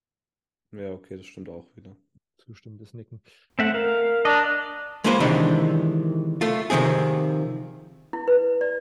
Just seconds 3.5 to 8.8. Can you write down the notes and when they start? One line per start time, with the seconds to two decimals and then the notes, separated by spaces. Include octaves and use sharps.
3.59 A3 C4 E5 F#5
3.74 A#4 F5
4.25 D4 D#5 A#5
5.04 G#3 A#3 F4 B4 C5
5.20 C3 D#3 E3 G#3 C4 D4
6.41 A3 F4
6.70 C3 D#3 F3 C4 G#4
8.13 E4
8.28 B4
8.61 D5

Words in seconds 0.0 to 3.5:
Ja, okay, das stimmt auch wieder. Zustimmendes Nicken.